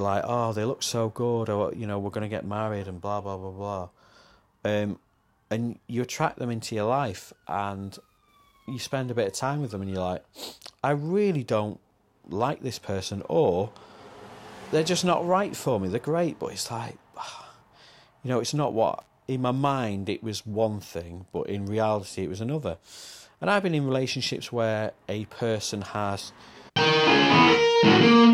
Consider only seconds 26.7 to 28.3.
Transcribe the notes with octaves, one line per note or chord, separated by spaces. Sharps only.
A#4 G5
F4 G#4
E2 B3
A#4
A2 F#4
A#3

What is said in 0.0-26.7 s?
like, oh, they look so good, or you know, we're going to get married and blah blah blah blah. um, and you attract them into your life, and you spend a bit of time with them, and you're like, I really don't like this person, or they're just not right for me. They're great, but it's like, you know, it's not what in my mind it was one thing, but in reality it was another. And I've been in relationships where a person has